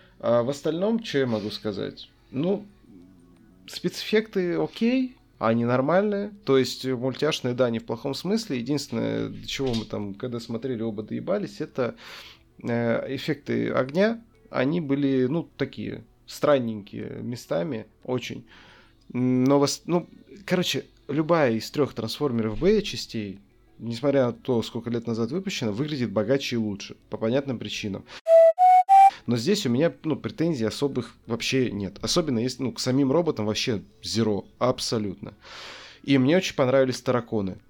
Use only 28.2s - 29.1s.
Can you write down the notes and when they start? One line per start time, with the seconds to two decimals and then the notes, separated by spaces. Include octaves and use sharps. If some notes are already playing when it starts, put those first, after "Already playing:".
28.28 E5
28.58 F#5
28.89 G5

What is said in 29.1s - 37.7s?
Но здесь у меня ну, претензий особых вообще нет. Особенно если ну, к самим роботам вообще зеро, абсолютно. И мне очень понравились терроркона.